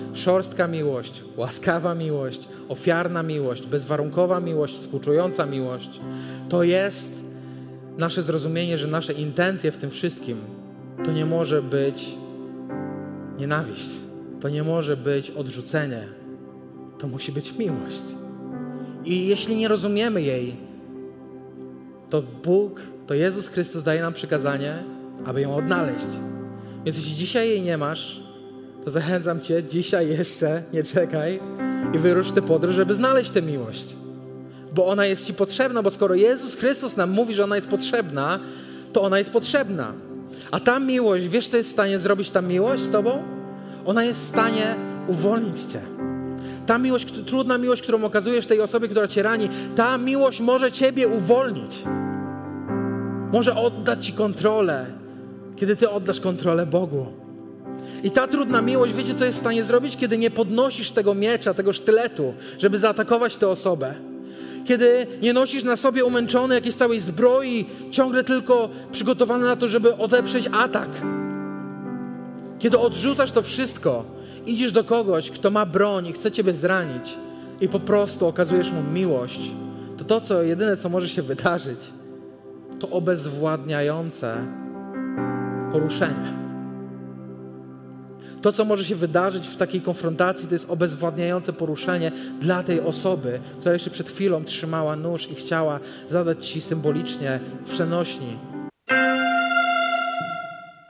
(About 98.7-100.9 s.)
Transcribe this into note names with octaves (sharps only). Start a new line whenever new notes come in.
C4 C5 F5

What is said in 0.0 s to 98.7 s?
szorstka miłość, łaskawa miłość, ofiarna miłość, bezwarunkowa miłość, współczująca miłość, to jest nasze zrozumienie, że nasze intencje w tym wszystkim to nie może być nienawiść, to nie może być odrzucenie, to musi być miłość. I jeśli nie rozumiemy jej, to Bóg, to Jezus Chrystus daje nam przykazanie, aby ją odnaleźć. Więc jeśli dzisiaj jej nie masz, to zachęcam Cię, dzisiaj jeszcze nie czekaj i wyrusz tę podróż, żeby znaleźć tę miłość. Bo ona jest Ci potrzebna, bo skoro Jezus Chrystus nam mówi, że ona jest potrzebna, to ona jest potrzebna. A ta miłość, wiesz co jest w stanie zrobić ta miłość z tobą? Ona jest w stanie uwolnić cię. Ta miłość, trudna miłość, którą okazujesz tej osobie, która cię rani, ta miłość może ciebie uwolnić. Może oddać ci kontrolę, kiedy ty oddasz kontrolę Bogu. I ta trudna miłość, wiecie, co jest w stanie zrobić, kiedy nie podnosisz tego miecza, tego sztyletu, żeby zaatakować tę osobę. Kiedy nie nosisz na sobie umęczony jakiejś całej zbroi, ciągle tylko przygotowany na to, żeby odeprzeć atak. Kiedy odrzucasz to wszystko, idziesz do kogoś, kto ma broń i chce ciebie zranić i po prostu okazujesz mu miłość, to to, co jedyne, co może się wydarzyć, to obezwładniające poruszenie. To, co może się wydarzyć w takiej konfrontacji, to jest obezwładniające poruszenie dla tej osoby, która jeszcze przed chwilą trzymała nóż i chciała zadać ci symbolicznie w przenośni